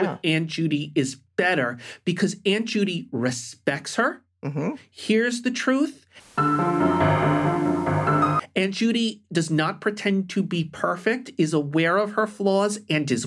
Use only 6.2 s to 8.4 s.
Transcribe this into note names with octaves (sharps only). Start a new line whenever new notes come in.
D3 E6
F3
F#2
G#1
D3
F3
F#2
G#1
D3 E6
D#6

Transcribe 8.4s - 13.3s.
Aunt Judy does not pretend to be perfect, is aware of her flaws, and is